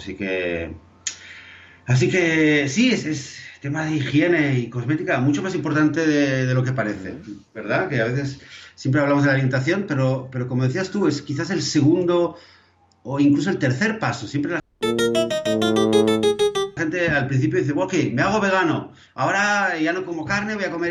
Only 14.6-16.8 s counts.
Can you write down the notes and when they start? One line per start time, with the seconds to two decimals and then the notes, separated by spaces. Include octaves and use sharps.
14.83 A#2 A4
14.99 A#4
15.15 E4
15.31 D#4
15.46 A2 D#4
15.62 F4
15.76 G4
15.93 G#4
16.08 A4
16.23 G#4
16.39 G#4
16.55 G4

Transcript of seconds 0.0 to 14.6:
Así que, así que sí, es, es tema de higiene y cosmética mucho más importante de, lo que parece, ¿verdad? Que a veces siempre hablamos de la alimentación, pero, pero como decías tú, es quizás el segundo o incluso el tercer paso. Siempre la